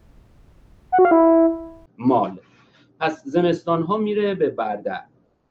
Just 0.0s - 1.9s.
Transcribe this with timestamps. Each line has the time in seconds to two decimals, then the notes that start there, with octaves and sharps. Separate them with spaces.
0.92 F#5
0.99 F#4
1.05 F5
1.11 E4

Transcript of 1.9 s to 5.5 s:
مال. پس زمستان ها میره به بردع